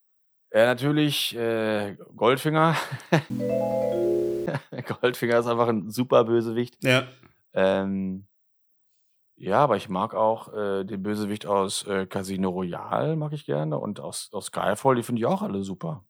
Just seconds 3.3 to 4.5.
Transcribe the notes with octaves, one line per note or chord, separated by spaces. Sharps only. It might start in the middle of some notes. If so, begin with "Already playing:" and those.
Already playing: B2 G#3 B3 D4
B4 D5
C5 E5
E5 G#5
C5 E5
B4 D5
F4
G#4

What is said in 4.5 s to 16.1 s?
Goldfinger ist einfach ein super Bösewicht. Ja. Ähm, ja, aber ich mag auch äh, den Bösewicht aus äh, Casino Royale, mag ich gerne. Und aus, aus Skyfall, die finde ich auch alle super.